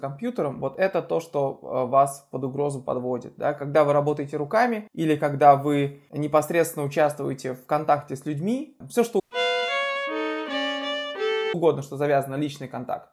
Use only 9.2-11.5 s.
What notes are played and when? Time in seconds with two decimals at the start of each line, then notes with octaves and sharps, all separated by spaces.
9.33 B4 F5
9.70 C#5
10.09 D#4 A4
10.48 C#4 D5
10.83 D5
11.16 G4 A4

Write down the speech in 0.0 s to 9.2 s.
компьютером, вот это то, что э, вас под угрозу подводит. Да? Когда вы работаете руками или когда вы непосредственно участвуете в контакте с людьми, все что